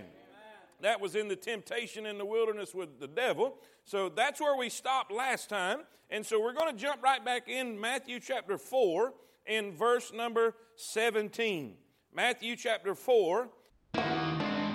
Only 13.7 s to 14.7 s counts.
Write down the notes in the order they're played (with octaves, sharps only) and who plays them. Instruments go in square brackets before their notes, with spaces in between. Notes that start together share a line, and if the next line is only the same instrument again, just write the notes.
[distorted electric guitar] D#3 A#3 [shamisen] E4 F#4
[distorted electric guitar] G#2 C4 [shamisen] D4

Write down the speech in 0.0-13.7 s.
Amen. That was in the temptation in the wilderness with the devil. So that's where we stopped last time. And so we're going to jump right back in Matthew chapter 4 in verse number 17. Matthew chapter 4